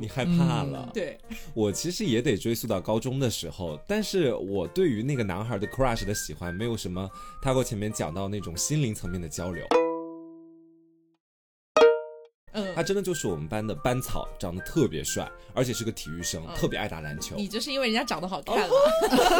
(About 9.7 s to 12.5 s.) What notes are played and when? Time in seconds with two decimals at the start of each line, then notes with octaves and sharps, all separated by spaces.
9.71 E3 B4
11.77 A#4 D#5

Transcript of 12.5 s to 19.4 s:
嗯，他真的就是我们班的班草，长得特别帅，而且是个体育生，特别爱打篮球。你就是因为人家长得好看了。